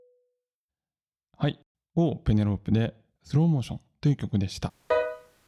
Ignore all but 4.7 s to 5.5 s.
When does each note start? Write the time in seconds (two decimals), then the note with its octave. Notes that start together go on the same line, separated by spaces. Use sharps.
4.90 B4 D#5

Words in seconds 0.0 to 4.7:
はい。をペネロープでスローモーションという曲でした。